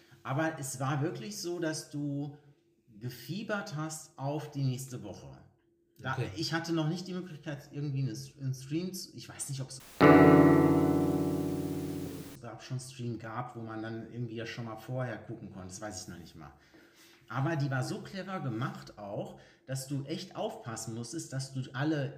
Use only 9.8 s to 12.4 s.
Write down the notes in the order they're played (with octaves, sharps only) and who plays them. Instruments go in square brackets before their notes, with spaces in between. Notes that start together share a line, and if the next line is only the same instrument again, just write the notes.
[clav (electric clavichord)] F#2 D3 E3